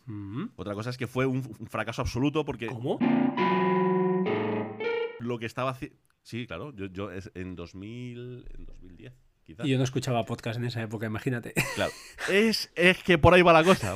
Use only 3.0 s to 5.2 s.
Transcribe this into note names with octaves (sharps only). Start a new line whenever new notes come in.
A#3 C4 D4 F4
F#3 F4 F#4 B5
A2 G#4 A4
A4 A#4